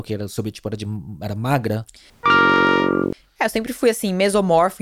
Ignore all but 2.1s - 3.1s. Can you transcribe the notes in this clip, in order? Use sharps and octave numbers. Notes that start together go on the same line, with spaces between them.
F#1 A#4 D6 F6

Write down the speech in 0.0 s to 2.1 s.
que? Era sobre tipo, era, de, era magra?